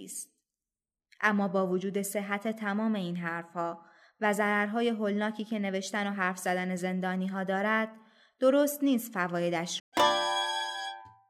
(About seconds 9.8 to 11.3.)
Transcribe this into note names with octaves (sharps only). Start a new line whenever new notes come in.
F4 D5 G5 A5 B5 G#6